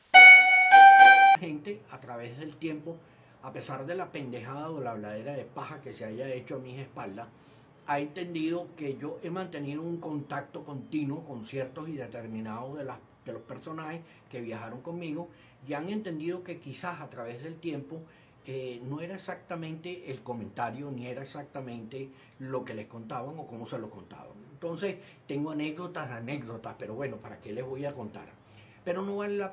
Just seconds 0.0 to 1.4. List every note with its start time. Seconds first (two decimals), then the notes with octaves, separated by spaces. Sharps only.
0.14 F#5
0.72 G5
1.00 G5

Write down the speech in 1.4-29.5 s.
gente a través del tiempo, a pesar de la pendejada o la habladera de paja que se haya hecho a mis espaldas, ha entendido que yo he mantenido un contacto continuo con ciertos y determinados de, las, de los personajes que viajaron conmigo y han entendido que quizás a través del tiempo eh, no era exactamente el comentario ni era exactamente lo que les contaban o cómo se lo contaban. Entonces tengo anécdotas, anécdotas, pero bueno, ¿para qué les voy a contar? Pero no vale la